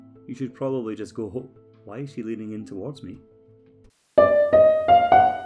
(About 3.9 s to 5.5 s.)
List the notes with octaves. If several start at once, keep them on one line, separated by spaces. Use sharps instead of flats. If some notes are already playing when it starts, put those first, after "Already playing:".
D5
D#5
F5
F#5